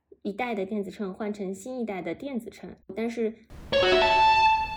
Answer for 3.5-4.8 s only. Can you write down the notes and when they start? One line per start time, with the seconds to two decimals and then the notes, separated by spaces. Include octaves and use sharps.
3.73 C#5
3.83 F#4
3.92 E5
4.02 A5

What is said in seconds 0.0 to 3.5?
一代的电子秤换成新一代的电子秤，但是。